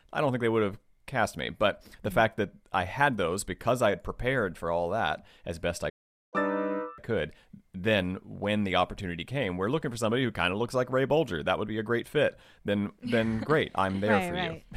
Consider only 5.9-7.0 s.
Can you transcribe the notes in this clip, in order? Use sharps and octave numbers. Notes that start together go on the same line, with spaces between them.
G3 D4 D#4 B4 D6 E6 A6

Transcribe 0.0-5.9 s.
I don't think they would have cast me. But the mm-hmm. fact that I had those because I had prepared for all that as best I